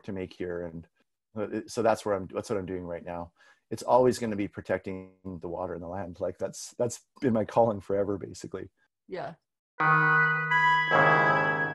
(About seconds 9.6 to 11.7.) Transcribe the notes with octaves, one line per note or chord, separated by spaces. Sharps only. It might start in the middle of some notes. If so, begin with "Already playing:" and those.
D#3 B4
B5 G#6
D#2 G#2 C#3 E4